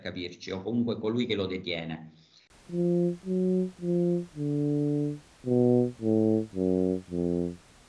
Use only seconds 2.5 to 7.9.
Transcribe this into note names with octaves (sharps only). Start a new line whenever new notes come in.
F3
F#3
F3
D3
B2
A2
F#2
F2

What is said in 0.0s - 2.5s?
capirci, o comunque colui che lo detiene.